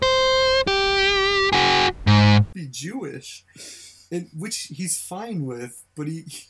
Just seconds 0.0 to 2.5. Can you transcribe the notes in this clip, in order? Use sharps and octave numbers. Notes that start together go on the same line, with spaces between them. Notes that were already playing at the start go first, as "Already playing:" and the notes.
C5
G4
F#4 G#4
G#2